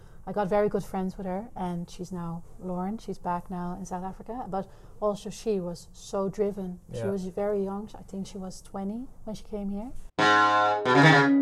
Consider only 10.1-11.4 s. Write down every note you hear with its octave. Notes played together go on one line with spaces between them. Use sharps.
G#2
B2
C#3
D#3
C#3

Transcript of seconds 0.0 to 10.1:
I got very good friends with her, and she's now Lauren. She's back now in South Africa, but also she was so driven. Yeah. She was very young. I think she was 20 when she came here,